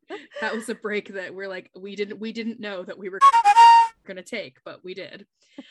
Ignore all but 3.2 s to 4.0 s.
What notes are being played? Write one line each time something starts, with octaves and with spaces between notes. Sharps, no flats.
C#6
A#5
G#5
A#5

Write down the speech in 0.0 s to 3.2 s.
That was a break that we're like we didn't we didn't know that we were